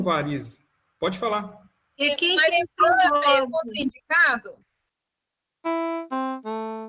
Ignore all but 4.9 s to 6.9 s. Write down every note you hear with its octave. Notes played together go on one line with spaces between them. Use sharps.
E4
C4
A3